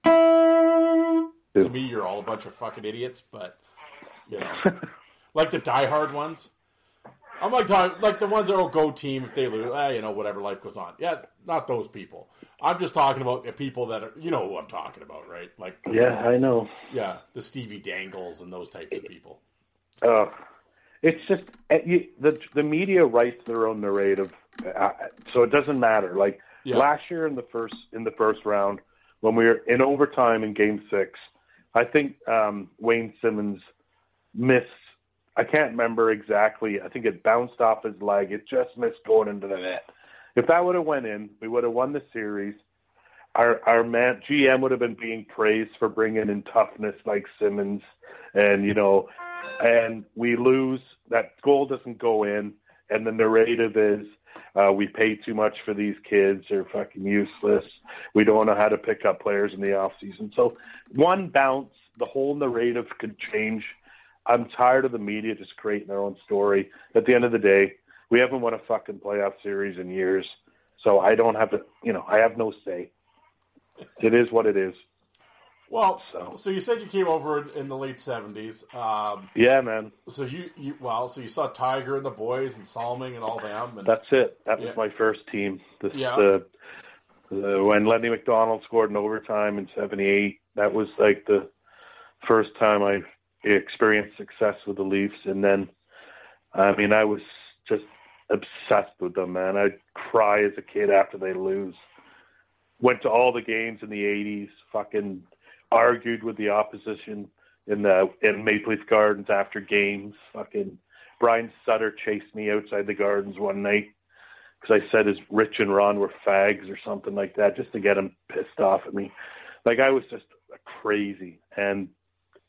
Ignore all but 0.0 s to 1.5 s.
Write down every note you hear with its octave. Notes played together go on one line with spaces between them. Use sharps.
E4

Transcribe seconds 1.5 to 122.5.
Me to me, you're all a bunch of fucking idiots. But you know, like the diehard ones. I'm like talking like the ones that will go team if they lose. Eh, you know, whatever life goes on. Yeah, not those people. I'm just talking about the people that are. You know who I'm talking about, right? Like Yeah, I know. yeah, the Stevie Dangles and those types of people. Uh, it's just uh, you, the the media writes their own narrative, uh, so it doesn't matter. Like Yeah. last year in the first in the first round, when we were in overtime in Game Six, I think um, Wayne Simmonds missed. I can't remember exactly. I think it bounced off his leg. It just missed going into the net. If that would have went in, we would have won the series. Our our man GM would have been being praised for bringing in toughness like Simmonds, and you know, and we lose. That goal doesn't go in, and the narrative is uh, we pay too much for these kids. They're fucking useless. We don't know how to pick up players in the off season. So one bounce, the whole narrative could change. I'm tired of the media just creating their own story. At the end of the day, we haven't won a fucking playoff series in years. So I don't have to, you know, I have no say. It is what it is. Well, So- so, you said you came over in, in the late '70s. Um, Yeah, man. so you, you, well, so you saw Tiger and the boys and Salming and all them. And That's it. That was my first team. This, Yeah. the, the when Lanny McDonald scored in overtime in '78. That was like the first time I experienced success with the Leafs, and then, I mean, I was just obsessed with them, man. I'd cry as a kid after they lose. Went to all the games in the '80s. Fucking argued with the opposition in the in Maple Leaf Gardens after games. Fucking Brian Sutter chased me outside the gardens one night because I said his Rich and Ron were fags or something like that, just to get him pissed off at me. Like I was just crazy and